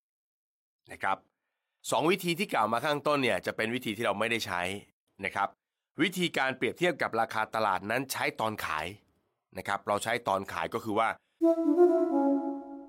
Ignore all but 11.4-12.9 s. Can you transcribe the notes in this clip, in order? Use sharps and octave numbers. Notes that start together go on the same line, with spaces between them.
E4
D4
F4
E4
C#4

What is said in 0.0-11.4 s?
นะครับสองวิธีที่กล่าวมาข้างต้นเนี่ยจะเป็นวิธีที่เราไม่ได้ใช้นะครับวิธีการเปรียบเทียบกับราคาตลาดนั้นใช้ตอนขายนะครับ เราใช้ตอนขายก็คือว่า